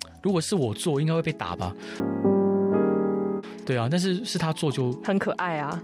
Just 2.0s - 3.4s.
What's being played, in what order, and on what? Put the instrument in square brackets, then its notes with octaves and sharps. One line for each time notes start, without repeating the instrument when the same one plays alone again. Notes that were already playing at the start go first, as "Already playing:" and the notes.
Already playing: [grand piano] G#2 F3 A#3 C#4 G4
[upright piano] G3
[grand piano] D#3 A#3 C#4 G#4